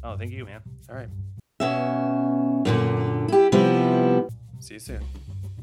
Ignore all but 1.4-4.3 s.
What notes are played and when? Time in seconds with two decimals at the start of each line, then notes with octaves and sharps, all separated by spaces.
1.60 B2 C#4 E5
2.65 F#2 A#2 D3
3.28 E4 G4
3.52 C3 F3 G3 B3 E4